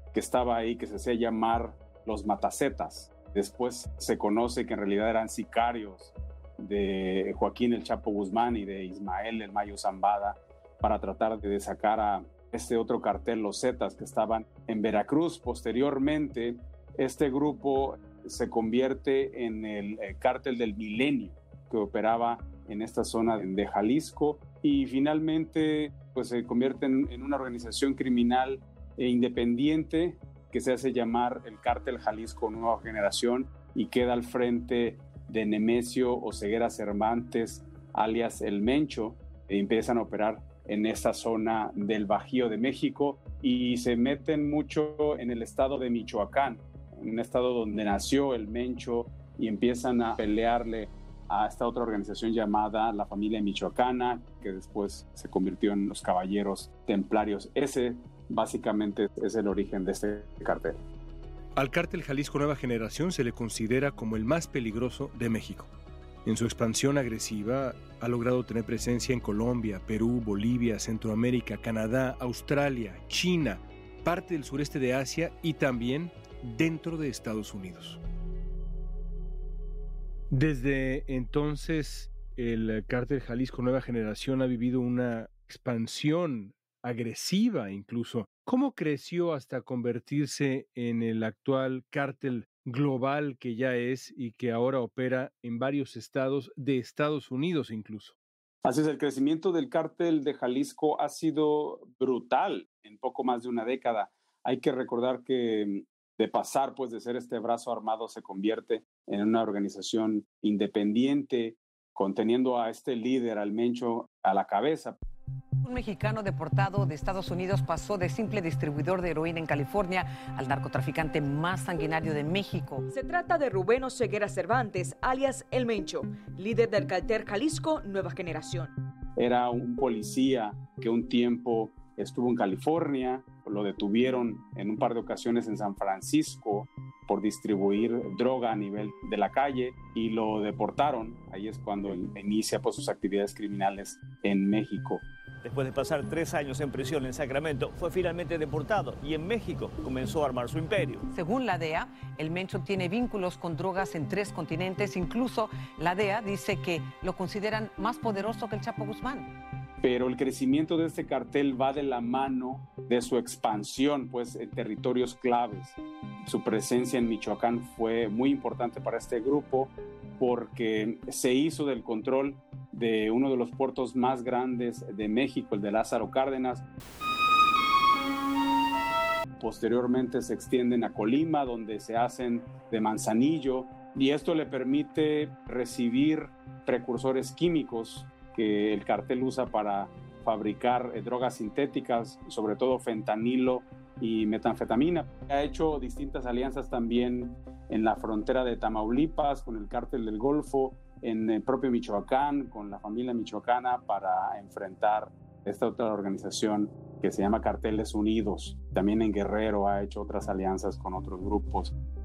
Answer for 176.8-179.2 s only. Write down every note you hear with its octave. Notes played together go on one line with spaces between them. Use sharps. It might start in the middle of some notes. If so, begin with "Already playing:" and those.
D#6
C#6
C#4
A#5
E5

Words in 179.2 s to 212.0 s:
Posteriormente se extienden a Colima, donde se hacen de Manzanillo, y esto le permite recibir precursores químicos que el cartel usa para fabricar eh, drogas sintéticas, sobre todo fentanilo y metanfetamina. Ha hecho distintas alianzas también en la frontera de Tamaulipas con el cártel del Golfo, en el propio Michoacán con la familia michoacana para enfrentar esta otra organización que se llama Carteles Unidos. También en Guerrero ha hecho otras alianzas con otros grupos.